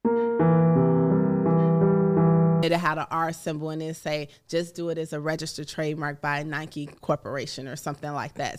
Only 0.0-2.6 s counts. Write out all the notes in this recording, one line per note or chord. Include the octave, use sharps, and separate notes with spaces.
A#3
E3
C3
G3
E3
G3
E3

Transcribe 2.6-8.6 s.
it'll have an R symbol and it say just do it as a registered trademark by Nike Corporation or something like that.